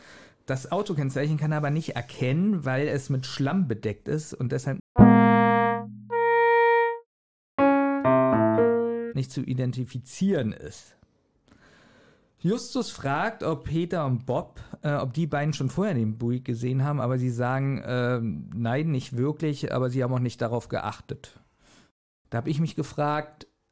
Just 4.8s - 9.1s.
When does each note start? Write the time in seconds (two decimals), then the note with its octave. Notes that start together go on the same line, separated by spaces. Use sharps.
4.99 A#2 G#3 A#3 B3
6.13 A#4
7.59 C#4
8.05 C3
8.32 A2
8.58 A#3